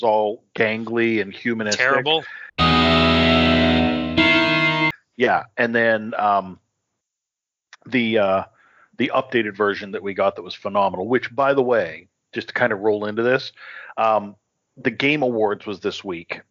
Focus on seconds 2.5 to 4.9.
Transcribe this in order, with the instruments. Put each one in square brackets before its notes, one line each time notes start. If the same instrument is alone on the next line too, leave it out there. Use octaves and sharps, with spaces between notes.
[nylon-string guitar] E2 [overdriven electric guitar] D#4 F#4 [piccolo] D#6
[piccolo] E5
[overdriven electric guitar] D#3 [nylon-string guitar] E4 [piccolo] C7